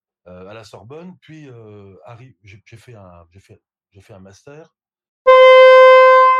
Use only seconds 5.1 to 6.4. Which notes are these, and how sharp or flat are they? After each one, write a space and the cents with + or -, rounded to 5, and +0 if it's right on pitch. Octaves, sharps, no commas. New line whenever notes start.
C5 -20